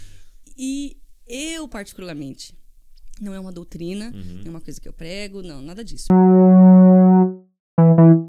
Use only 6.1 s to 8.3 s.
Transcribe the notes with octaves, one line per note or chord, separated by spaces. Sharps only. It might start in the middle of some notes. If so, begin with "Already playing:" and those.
Already playing: F#3
E3
E3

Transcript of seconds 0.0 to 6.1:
E eu, particularmente, não é uma doutrina, Uhum. não é uma coisa que eu prego, não, nada disso.